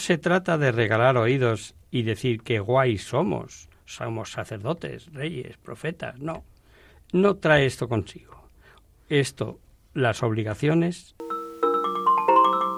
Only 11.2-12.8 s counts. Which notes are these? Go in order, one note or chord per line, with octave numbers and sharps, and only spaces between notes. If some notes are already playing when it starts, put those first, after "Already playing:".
Already playing: E4 A#4
E6
D4 F4 A#4 E6
E6
D6
D6
C6
A5
E4 G4 C5 A#5
C6
D6
E6
D6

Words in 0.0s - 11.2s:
se trata de regalar oídos y decir que guay somos, somos sacerdotes, reyes, profetas, no. No trae esto consigo. Esto, las obligaciones,